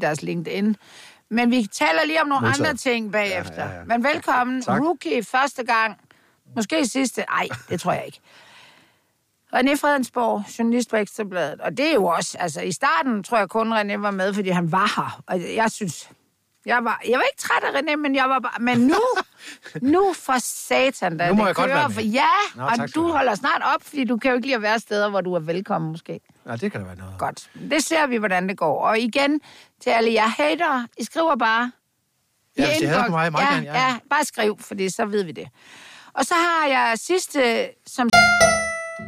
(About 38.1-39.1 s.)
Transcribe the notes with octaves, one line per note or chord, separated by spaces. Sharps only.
F5
E5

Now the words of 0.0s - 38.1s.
deres LinkedIn. Men vi taler lige om nogle Modtaget. andre ting bagefter. Ja, ja, ja. Men velkommen. Tak. Rookie første gang. Måske sidste. Nej, det tror jeg ikke. René Fredensborg, journalist på Ekstrabladet. Og det er jo også, altså i starten tror jeg kun René var med, fordi han var her. Og jeg synes, jeg var, jeg var ikke træt af René, men jeg var bare, men nu, nu for satan, da Nu må det jeg godt være med. ja, Nå, og tak du holder snart op, fordi du kan jo ikke lide at være steder, hvor du er velkommen måske. Ja, det kan da være noget. Godt. Det ser vi, hvordan det går. Og igen, til alle jer hater, I skriver bare. Ja, hvis I hader på mig, meget ja, gerne, ja. ja, bare skriv, fordi så ved vi det. Og så har jeg sidste, som